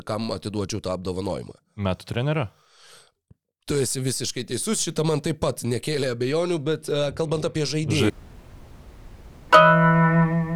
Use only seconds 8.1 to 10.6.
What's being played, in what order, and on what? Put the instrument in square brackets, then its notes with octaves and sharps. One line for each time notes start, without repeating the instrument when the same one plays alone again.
[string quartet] E3 [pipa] C#5 D#5 [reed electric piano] B5 E6 F#6